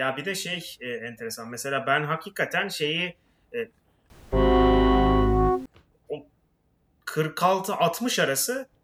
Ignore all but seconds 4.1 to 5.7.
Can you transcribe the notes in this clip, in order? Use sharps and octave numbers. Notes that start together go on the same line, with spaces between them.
G#1 C3 C4 F#4 B5